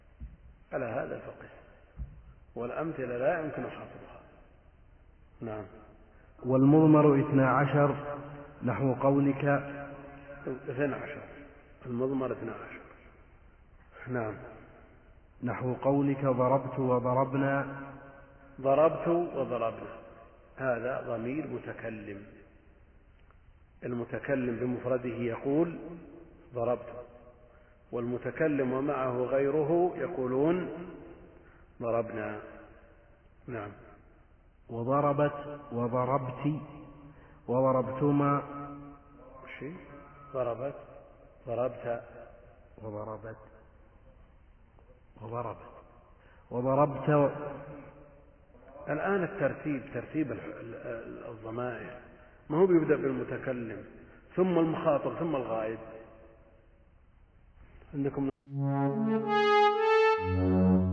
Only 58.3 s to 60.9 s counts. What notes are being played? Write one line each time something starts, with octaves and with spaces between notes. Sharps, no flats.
C#3
A3
G#4
A4
F#2